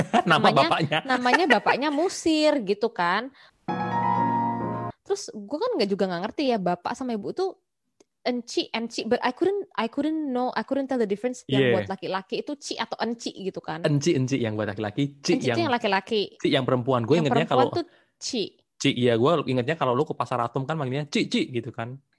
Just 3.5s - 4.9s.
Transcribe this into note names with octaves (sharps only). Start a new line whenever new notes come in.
A#2 F#3 B3 G#5
G#5
A#5
B5
A#2 F3 A#3 C#4 A#5
A#2 F3 G#3